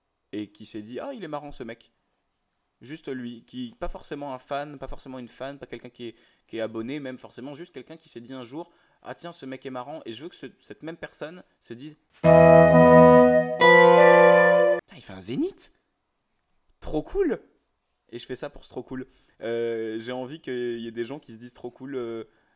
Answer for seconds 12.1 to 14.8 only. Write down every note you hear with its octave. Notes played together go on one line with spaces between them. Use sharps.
E2 E3 D#5
B3
F3 B4
D5